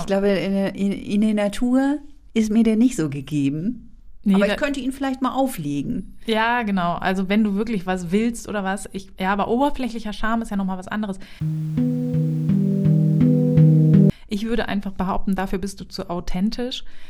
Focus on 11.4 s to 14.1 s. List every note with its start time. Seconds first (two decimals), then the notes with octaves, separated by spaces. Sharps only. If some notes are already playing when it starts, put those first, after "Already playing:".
11.41 D#3
11.77 B3
12.14 D#3
12.49 G3
12.85 D#3
13.21 B3
13.57 D#3
13.94 G3